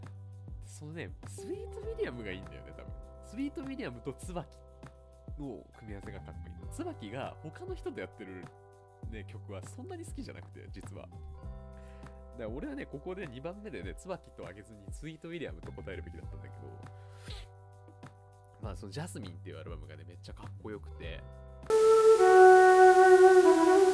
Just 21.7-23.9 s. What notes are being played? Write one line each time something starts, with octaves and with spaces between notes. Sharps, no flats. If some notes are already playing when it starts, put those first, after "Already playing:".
Already playing: A4
F#4
E4
E4
F#4
G4